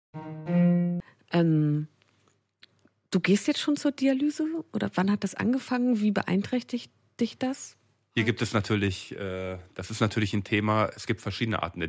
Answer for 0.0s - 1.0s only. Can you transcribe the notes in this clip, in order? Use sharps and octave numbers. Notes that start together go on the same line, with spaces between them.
D#3
F3